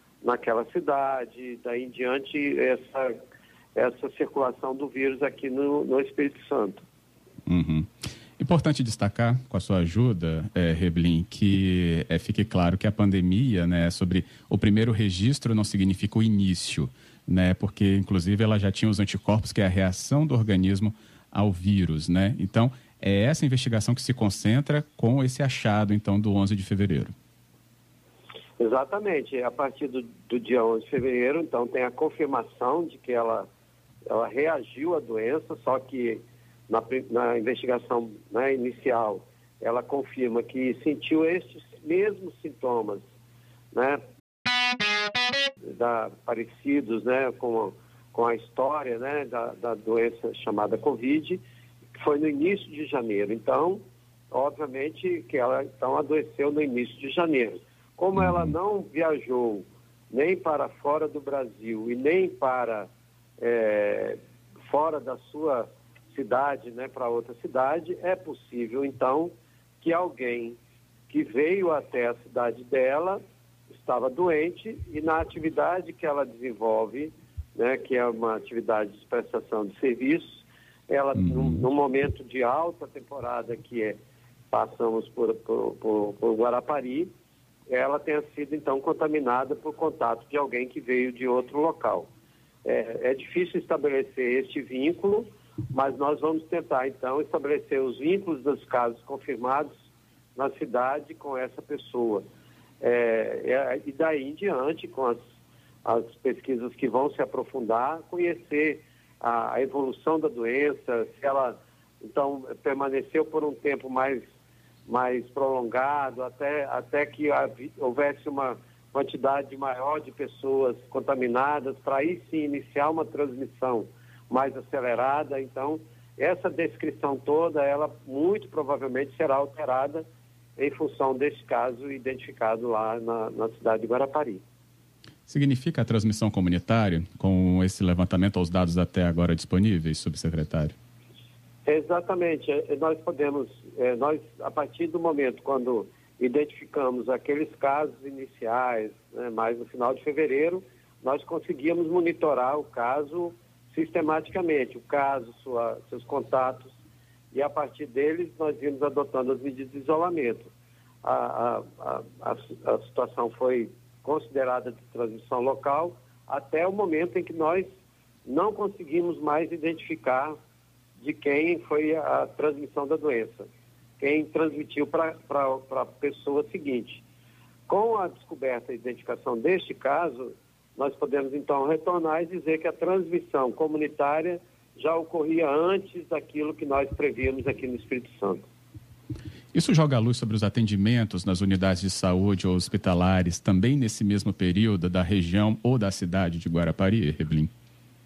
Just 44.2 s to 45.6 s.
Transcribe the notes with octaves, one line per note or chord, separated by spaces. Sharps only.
B3
G#3
B3
C#4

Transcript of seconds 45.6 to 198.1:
da, parecidos, né, com, com a história, né, da, da doença chamada Covid, que foi no início de janeiro. Então, obviamente que ela então adoeceu no início de janeiro. Como ela uhum. não viajou nem para fora do Brasil e nem para é, fora da sua cidade, né, para outra cidade, é possível então que alguém que veio até a cidade dela estava doente e na atividade que ela desenvolve, né, que é uma atividade de prestação de serviços, ela uhum. no, momento de alta temporada que é passamos por, por, por, por Guarapari, ela tenha sido então contaminada por contato de alguém que veio de outro local. É, é difícil estabelecer este vínculo, mas nós vamos tentar, então, estabelecer os vínculos dos casos confirmados na cidade com essa pessoa. É, é, e daí em diante, com as, as pesquisas que vão se aprofundar, conhecer a, a, evolução da doença, se ela, então, permaneceu por um tempo mais, mais prolongado, até, até que houvesse uma quantidade maior de pessoas contaminadas, para aí sim iniciar uma transmissão mais acelerada. Então, essa descrição toda, ela muito provavelmente será alterada em função desse caso identificado lá na, na cidade de Guarapari. Significa a transmissão comunitária com esse levantamento aos dados até agora disponíveis, subsecretário? Exatamente. É, nós podemos, é, nós a partir do momento quando identificamos aqueles casos iniciais, né, mais no final de fevereiro, nós conseguíamos monitorar o caso sistematicamente, o caso, sua, seus contatos, e a partir deles nós vimos adotando as medidas de isolamento. A, a, a, a situação foi considerada de transmissão local até o momento em que nós não conseguimos mais identificar de quem foi a transmissão da doença, quem transmitiu para a pessoa seguinte. Com a descoberta e identificação deste caso, nós podemos então retornar e dizer que a transmissão comunitária já ocorria antes daquilo que nós prevíamos aqui no Espírito Santo. Isso joga a luz sobre os atendimentos nas unidades de saúde ou hospitalares também nesse mesmo período da região ou da cidade de Guarapari, Evelyn?